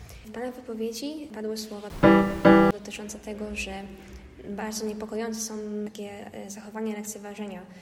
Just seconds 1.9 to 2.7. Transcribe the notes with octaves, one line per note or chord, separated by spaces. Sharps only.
E3 G3
E3 G3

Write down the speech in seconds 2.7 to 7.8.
dotyczące tego, że bardzo niepokojące są takie e, zachowania lekceważenia